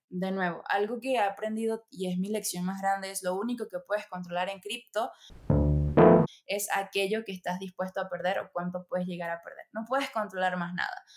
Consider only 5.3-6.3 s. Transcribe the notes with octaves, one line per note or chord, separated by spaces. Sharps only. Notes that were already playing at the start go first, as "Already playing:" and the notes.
D2
D#3 F3 A3 B3